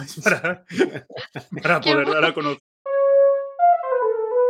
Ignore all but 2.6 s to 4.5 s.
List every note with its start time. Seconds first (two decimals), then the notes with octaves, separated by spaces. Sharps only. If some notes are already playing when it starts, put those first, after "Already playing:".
2.86 C#5
3.59 F5
3.73 E5
3.83 C5
3.92 B4
4.02 A4
4.12 A#4
4.16 A4
4.31 B4